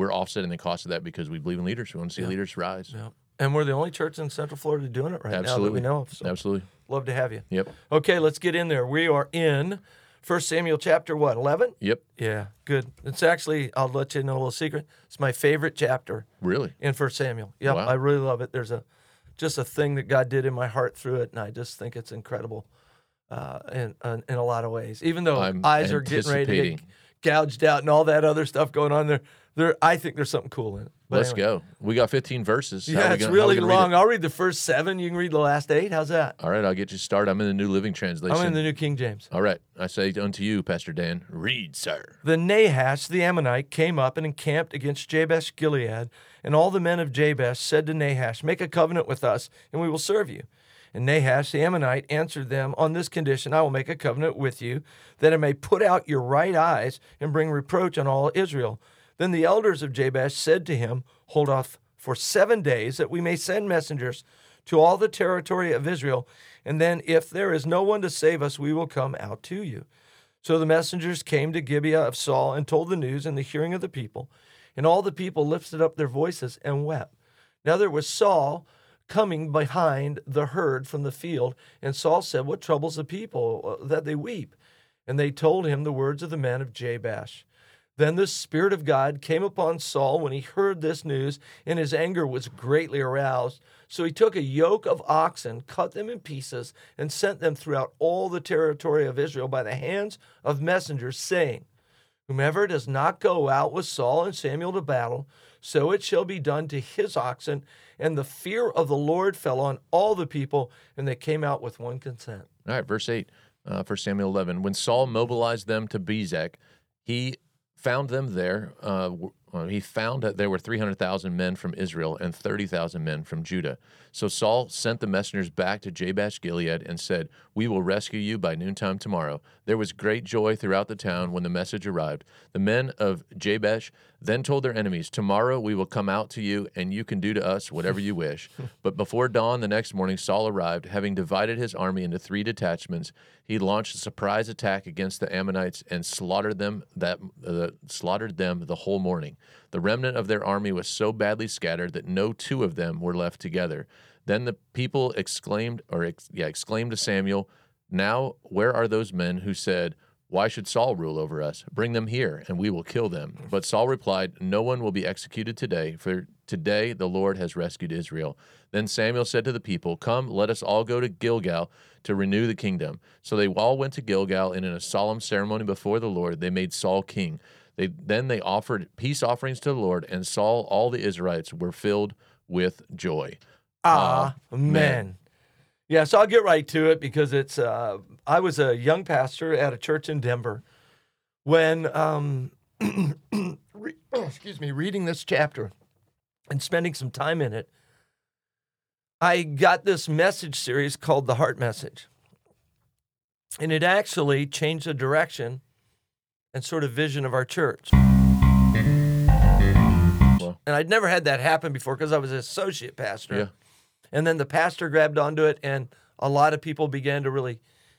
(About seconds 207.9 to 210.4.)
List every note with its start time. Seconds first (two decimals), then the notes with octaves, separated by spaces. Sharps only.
207.93 C2
208.42 C2
208.74 A2
208.86 D3
209.28 G#1
209.41 F#1
209.59 G2
209.75 A1
209.89 F2
210.21 C2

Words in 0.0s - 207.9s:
we're offsetting the cost of that because we believe in leaders. We want to see leaders rise. Yeah. And we're the only church in Central Florida doing it right Absolutely. now that we know of. So Absolutely. love to have you. Yep. Okay, let's get in there. We are in 1 Samuel chapter what, 11? Yep. Yeah, good. It's actually, I'll let you know a little secret. It's my favorite chapter Really. in 1 Samuel. Yep, Wow. I really love it. There's a just a thing that God did in my heart through it, and I just think it's incredible uh, in, in in a lot of ways. Even though I'm eyes are getting ready to get gouged out and all that other stuff going on there, there I think there's something cool in it. But Let's anyway. go. We got 15 verses. Yeah, it's gonna- really gonna read long. I'll read the first seven. You can read the last eight. How's that? All right, I'll get you started. I'm in the New Living Translation. I'm in the New King James. All right, I say unto you, Pastor Dan, read, sir. The Nahash the Ammonite came up and encamped against Jabesh Gilead, and all the men of Jabesh said to Nahash, Make a covenant with us, and we will serve you. And Nahash the Ammonite answered them, On this condition I will make a covenant with you, that it may put out your right eyes and bring reproach on all Israel. Then the elders of Jabesh said to him, Hold off for seven days, that we may send messengers to all the territory of Israel, and then if there is no one to save us, we will come out to you. So the messengers came to Gibeah of Saul and told the news in the hearing of the people. And all the people lifted up their voices and wept. Now there was Saul coming behind the herd from the field. And Saul said, What troubles the people uh, that they weep? And they told him the words of the men of Jabesh. Then the Spirit of God came upon Saul when he heard this news, and his anger was greatly aroused. So he took a yoke of oxen, cut them in pieces, and sent them throughout all the territory of Israel by the hands of messengers, saying, Whomever does not go out with Saul and Samuel to battle, so it shall be done to his oxen. And the fear of the Lord fell on all the people, and they came out with one consent. All right, verse 8, uh, 1 Samuel 11. When Saul mobilized them to Bezek, he found them there. Uh, w- uh, he found that there were 300,000 men from Israel and 30,000 men from Judah. So Saul sent the messengers back to Jabesh Gilead and said, We will rescue you by noontime tomorrow. There was great joy throughout the town when the message arrived. The men of Jabesh then told their enemies, Tomorrow we will come out to you, and you can do to us whatever you wish. but before dawn the next morning, Saul arrived, having divided his army into three detachments. He launched a surprise attack against the Ammonites and slaughtered them that uh, slaughtered them the whole morning. The remnant of their army was so badly scattered that no two of them were left together. Then the people exclaimed, or ex- yeah, exclaimed to Samuel, "Now where are those men who said?" Why should Saul rule over us? Bring them here, and we will kill them. But Saul replied, No one will be executed today, for today the Lord has rescued Israel. Then Samuel said to the people, Come, let us all go to Gilgal to renew the kingdom. So they all went to Gilgal, and in a solemn ceremony before the Lord, they made Saul king. They, then they offered peace offerings to the Lord, and Saul, all the Israelites, were filled with joy. Amen. Yeah, so I'll get right to it because it's. Uh, I was a young pastor at a church in Denver when, um, re- excuse me, reading this chapter and spending some time in it. I got this message series called the Heart Message, and it actually changed the direction and sort of vision of our church.